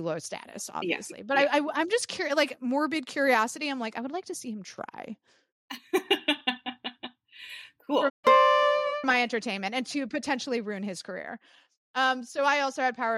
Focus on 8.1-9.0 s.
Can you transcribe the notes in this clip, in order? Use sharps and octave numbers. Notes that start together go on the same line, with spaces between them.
C5 D5